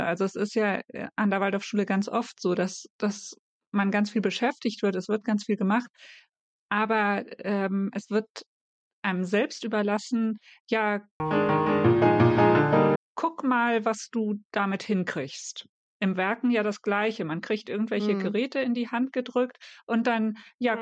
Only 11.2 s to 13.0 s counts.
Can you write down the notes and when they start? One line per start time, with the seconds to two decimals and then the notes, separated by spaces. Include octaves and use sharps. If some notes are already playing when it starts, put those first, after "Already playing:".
Already playing: D#3
11.31 G#3 D4
11.49 D#3
11.66 G#3 D4
11.84 A#2
12.01 F3 G#3 D#4 G#4
12.20 A#2
12.37 F3 G#3 D#4 G#4
12.55 D3
12.72 G3 A#3 D#4